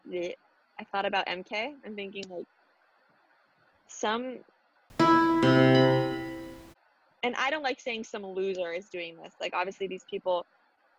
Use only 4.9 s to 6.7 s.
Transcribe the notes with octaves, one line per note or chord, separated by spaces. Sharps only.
E4
C3
B5